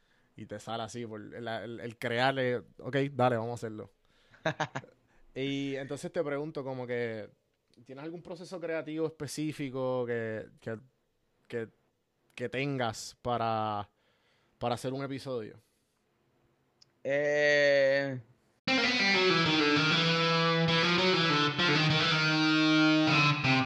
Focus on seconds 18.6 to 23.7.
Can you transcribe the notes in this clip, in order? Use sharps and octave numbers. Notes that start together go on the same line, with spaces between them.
C4
A#3
B3
G3
F#3
E3
D#3
D3
D#3
E3
E3
F3
F#3
E3
D3
F3
D3
D#3
D#3
E3
D#3
C#3
D3
C3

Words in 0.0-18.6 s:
y te sale así, por el, el, el crearle, ok, dale, vamos a hacerlo. y entonces te pregunto como que, ¿tienes algún proceso creativo específico que, que, que, que tengas para, para hacer un episodio? Eh,